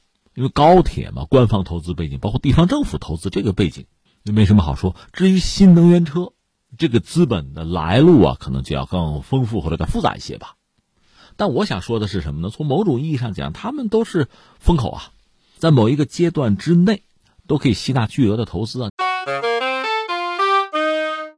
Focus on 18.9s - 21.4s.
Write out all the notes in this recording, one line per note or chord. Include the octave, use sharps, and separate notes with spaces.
F#4
C#3
A#3
C4
A4
F4
G4
D#4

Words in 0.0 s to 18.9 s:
因为高铁嘛，官方投资背景，包括地方政府投资这个背景，就没什么好说。至于新能源车，这个资本的来路啊，可能就要更丰富或者更复杂一些吧。但我想说的是什么呢？从某种意义上讲，他们都是风口啊，在某一个阶段之内，都可以吸纳巨额的投资啊。